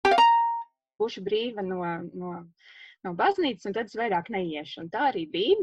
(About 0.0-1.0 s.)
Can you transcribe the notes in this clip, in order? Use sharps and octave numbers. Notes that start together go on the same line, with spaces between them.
G4
F5
A#5